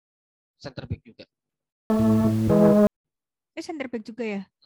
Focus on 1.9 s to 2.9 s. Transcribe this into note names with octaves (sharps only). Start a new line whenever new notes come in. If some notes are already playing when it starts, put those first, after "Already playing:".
Already playing: A3
A2
A2
E3 G#3